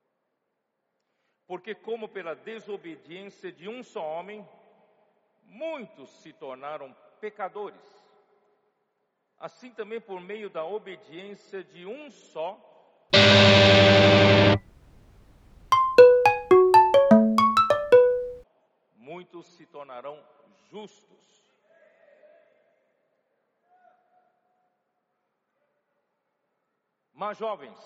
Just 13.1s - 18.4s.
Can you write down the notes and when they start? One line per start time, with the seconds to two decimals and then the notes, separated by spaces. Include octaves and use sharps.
13.14 G#2 G3
15.72 C6
15.98 B4
16.26 G#5
16.51 F#4
16.74 A5
16.94 C#5
17.11 A3
17.38 C#6
17.57 E6
17.70 D5
17.92 B4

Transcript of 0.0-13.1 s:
Porque, como pela desobediência de um só homem, muitos se tornaram pecadores. Assim também por meio da obediência de um só,